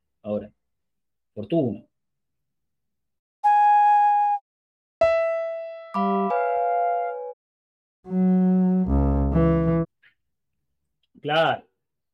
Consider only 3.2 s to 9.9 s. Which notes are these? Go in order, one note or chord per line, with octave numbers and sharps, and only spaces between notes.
G#5
E5
G3 F5 B5 D6
B4 C#5 F5 G#5
F#3
C#2
E3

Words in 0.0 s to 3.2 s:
ahora? Fortuna.